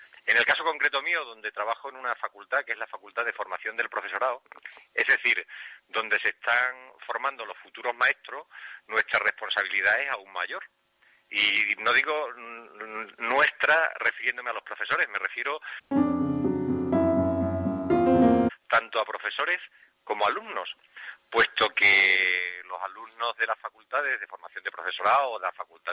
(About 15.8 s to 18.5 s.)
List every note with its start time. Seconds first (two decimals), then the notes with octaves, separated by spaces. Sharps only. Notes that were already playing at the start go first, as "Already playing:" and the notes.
15.91 C#4
15.95 F2 D4
16.21 C#3
16.44 F#3
16.68 F2
16.92 F#2 E4
17.17 F#2
17.41 F#2
17.65 F#2
17.90 E2 F4
18.06 C4
18.14 E2
18.22 A#3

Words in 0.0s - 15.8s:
En el caso concreto mío, donde trabajo en una facultad, que es la Facultad de Formación del Profesorado, es decir, donde se están formando los futuros maestros, nuestra responsabilidad es aún mayor y no digo nuestra refiriéndome a los profesores, me refiero